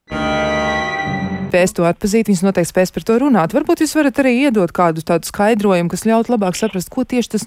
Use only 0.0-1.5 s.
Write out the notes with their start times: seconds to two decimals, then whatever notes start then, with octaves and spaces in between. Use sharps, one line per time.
0.12 D2 G2 D#3 G4 B6
1.06 F#2 C#3 G3